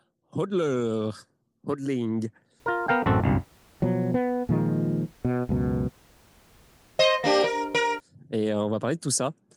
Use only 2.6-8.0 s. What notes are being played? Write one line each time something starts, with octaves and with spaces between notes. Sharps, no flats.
F4 A#4
B3 A#4 F5 G5
A1 F#2 C4 F#4 A4
G1 C2 F#2
B2 F3 F#3
B3
A#2 D#3 F3 G#3
B2
C#2 F#2 B2
C5 D#5
A#3 D4 G4
A#4
A#4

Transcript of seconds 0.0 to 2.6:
hodler, hodling.